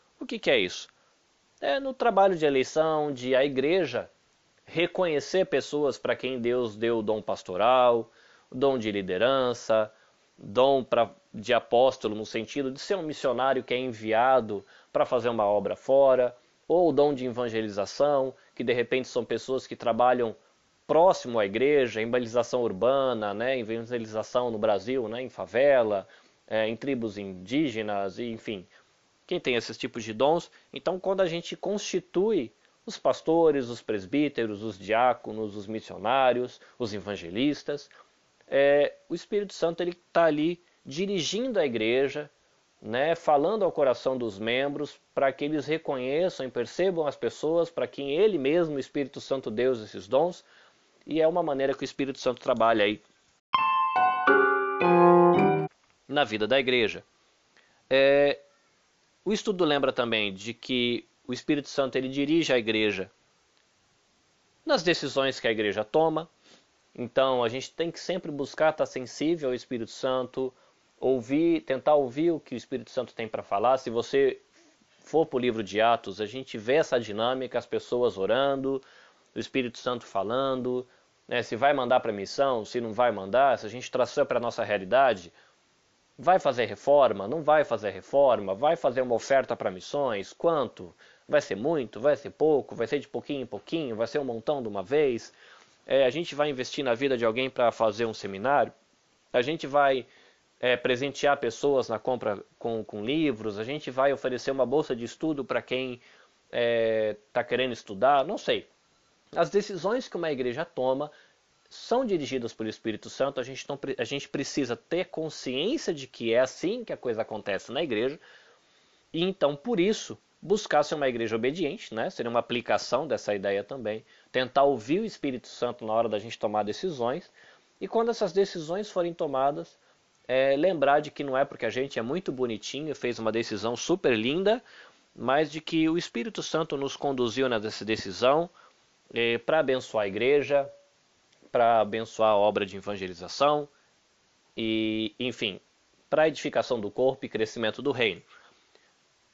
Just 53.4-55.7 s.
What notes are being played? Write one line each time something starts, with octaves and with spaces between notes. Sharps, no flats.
A5 C6
F#5
C#4 G4 G#4 D6 F6 F#6
F3 B4 G#5
D#3 G3 F#5 D7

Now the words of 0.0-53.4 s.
O que, que é isso? É no trabalho de eleição, de a igreja reconhecer pessoas para quem Deus deu o dom pastoral, dom de liderança, dom pra, de apóstolo no sentido de ser um missionário que é enviado para fazer uma obra fora, ou o dom de evangelização, que de repente são pessoas que trabalham próximo à igreja, evangelização urbana, né, evangelização no Brasil, né, em favela, é, em tribos indígenas, enfim, quem tem esses tipos de dons. Então, quando a gente constitui os pastores, os presbíteros, os diáconos, os missionários, os evangelistas, é, o Espírito Santo ele está ali dirigindo a igreja, né, falando ao coração dos membros para que eles reconheçam e percebam as pessoas para quem ele mesmo, o Espírito Santo, deu esses dons. E é uma maneira que o Espírito Santo trabalha aí